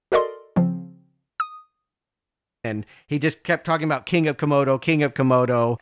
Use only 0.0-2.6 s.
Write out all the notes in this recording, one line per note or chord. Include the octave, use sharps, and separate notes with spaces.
F#4 A4 A#4 D5 D#5 C6
C#3 F3 C4
D#6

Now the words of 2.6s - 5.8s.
And he just kept talking about King of Komodo, King of Komodo.